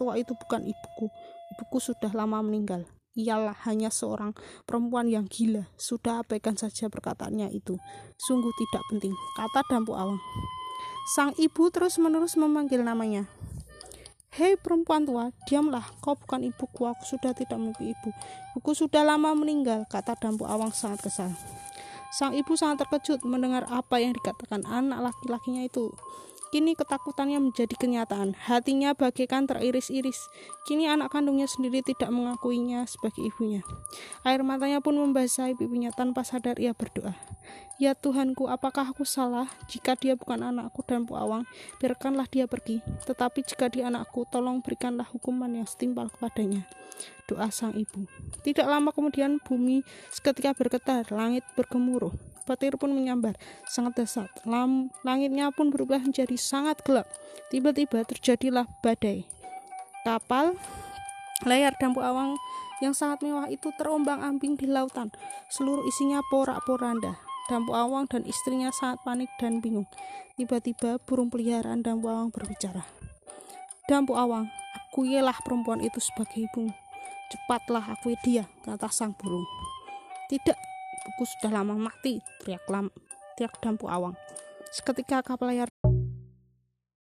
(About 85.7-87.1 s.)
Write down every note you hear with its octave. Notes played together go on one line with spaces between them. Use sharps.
B1